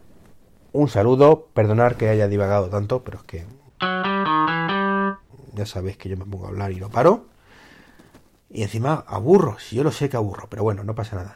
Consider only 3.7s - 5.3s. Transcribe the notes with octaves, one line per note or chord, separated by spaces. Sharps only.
F#3
G3
D#3
E3
G3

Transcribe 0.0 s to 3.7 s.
Un saludo, perdonar que haya divagado tanto, pero es que